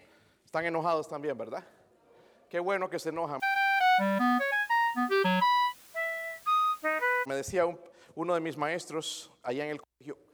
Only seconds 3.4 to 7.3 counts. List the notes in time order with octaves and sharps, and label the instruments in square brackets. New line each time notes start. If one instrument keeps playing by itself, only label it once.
[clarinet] G5
G5
F#5
G3
B3
C#5
G#5
A#5
B3
G4
F#3
B5
[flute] E5
D#6
D#4
B4